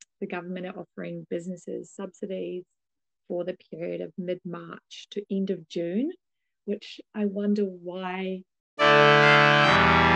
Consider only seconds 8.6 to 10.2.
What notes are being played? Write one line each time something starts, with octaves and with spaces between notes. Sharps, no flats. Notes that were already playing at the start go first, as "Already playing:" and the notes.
D3 A3 E4 D5
F5
E2 B2 G3 G5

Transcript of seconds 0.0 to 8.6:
the government are offering businesses subsidies for the period of mid March to end of June, which I wonder why